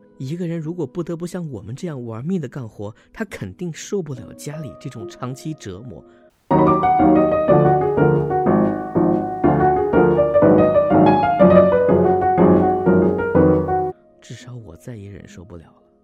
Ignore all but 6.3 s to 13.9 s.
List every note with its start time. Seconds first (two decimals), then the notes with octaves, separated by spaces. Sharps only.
6.51 D#2 D#3 F#3 A#5
6.59 B5
6.67 D6
6.83 F#5
6.99 D#2 D#3 F#3 F5
7.15 D#5
7.32 D#5
7.48 D2 D3 F3 D5
7.65 F#4
7.81 G#4
7.97 D2 D3 F3 A#4
8.13 G#4
8.30 F#4
8.46 G#1 G#2 F3
8.95 G#1 G#2 F3
9.44 D2 D3 F3 F4
9.60 F#4
9.76 G#4
9.93 D2 D3 F3 A#4
10.17 D5
10.34 D5
10.42 A#1 G#2 D#3 F#3 B4
10.58 D#5
10.74 D5
10.90 A#1 G#2 D#3 F#3 F5
11.06 G#5
11.23 F5
11.40 F#1 F#2 F3 D5
11.50 D#5
11.55 D5
11.72 B4
11.88 F#1 F#2 F3 G#4
12.04 F#4
12.21 F#4
12.38 G#1 F#2 F3 G#4
12.62 F#4
12.86 G#1 F#2 F3 A#4
13.02 G#4
13.18 A#4
13.35 F2 D#3 F#3 B4
13.68 F#4